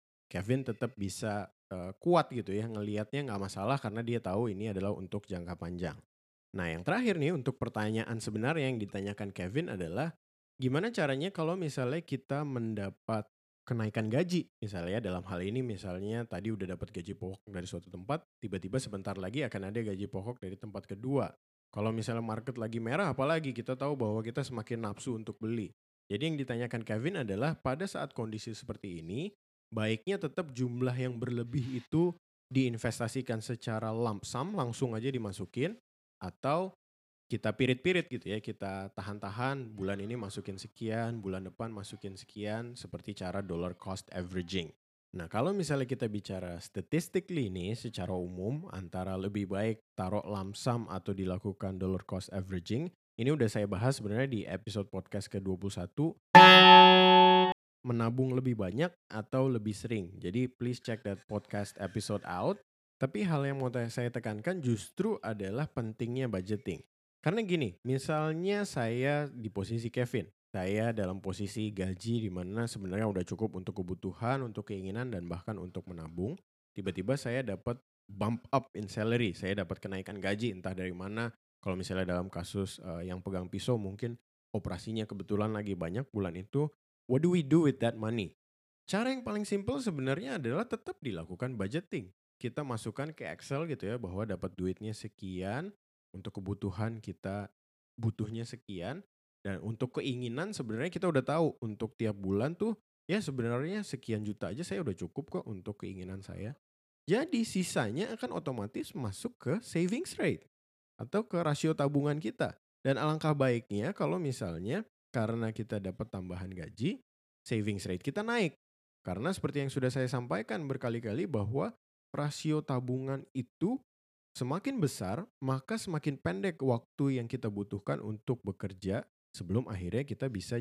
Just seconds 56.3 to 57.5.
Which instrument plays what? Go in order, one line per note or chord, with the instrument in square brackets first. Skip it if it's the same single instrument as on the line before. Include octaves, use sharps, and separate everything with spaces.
[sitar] F#3 [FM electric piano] A5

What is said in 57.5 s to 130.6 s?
menabung lebih banyak atau lebih sering. Jadi please check that podcast episode out. Tapi hal yang mau saya tekankan justru adalah pentingnya budgeting. Karena gini, misalnya saya di posisi Kevin, saya dalam posisi gaji di mana sebenarnya udah cukup untuk kebutuhan, untuk keinginan dan bahkan untuk menabung. Tiba-tiba saya dapat bump up in salary, saya dapat kenaikan gaji entah dari mana. Kalau misalnya dalam kasus uh, yang pegang pisau mungkin operasinya kebetulan lagi banyak bulan itu, what do we do with that money? Cara yang paling simple sebenarnya adalah tetap dilakukan budgeting. Kita masukkan ke Excel gitu ya bahwa dapat duitnya sekian, untuk kebutuhan kita butuhnya sekian, dan untuk keinginan sebenarnya kita udah tahu untuk tiap bulan tuh ya sebenarnya sekian juta aja saya udah cukup kok untuk keinginan saya. Jadi sisanya akan otomatis masuk ke savings rate atau ke rasio tabungan kita. Dan alangkah baiknya kalau misalnya karena kita dapat tambahan gaji, savings rate kita naik. Karena seperti yang sudah saya sampaikan berkali-kali bahwa rasio tabungan itu semakin besar, maka semakin pendek waktu yang kita butuhkan untuk bekerja sebelum akhirnya kita bisa